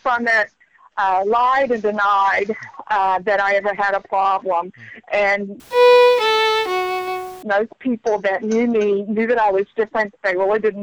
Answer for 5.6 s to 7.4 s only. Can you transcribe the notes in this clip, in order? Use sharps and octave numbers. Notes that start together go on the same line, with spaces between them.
B4
A4
F#4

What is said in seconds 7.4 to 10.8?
most people that knew me knew that I was different. They really didn't